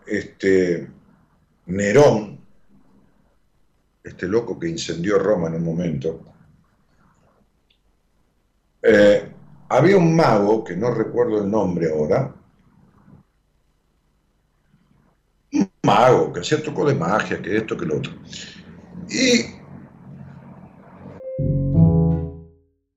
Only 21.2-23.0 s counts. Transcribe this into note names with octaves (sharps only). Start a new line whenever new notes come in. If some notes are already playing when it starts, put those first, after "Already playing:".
Already playing: C5
F#1
E2 C#3 E3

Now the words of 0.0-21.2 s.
este, Nerón, este loco que incendió Roma en un momento, eh, había un mago, que no recuerdo el nombre ahora, un mago que hacía truco de magia, que esto, que lo otro. Y